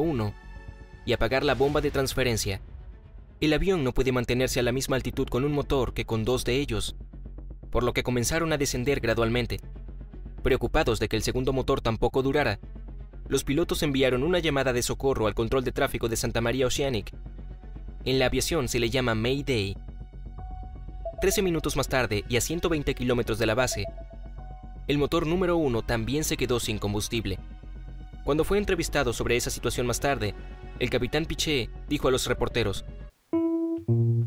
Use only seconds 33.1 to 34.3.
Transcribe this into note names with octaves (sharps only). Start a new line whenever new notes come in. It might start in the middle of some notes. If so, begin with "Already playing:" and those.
E4
A#2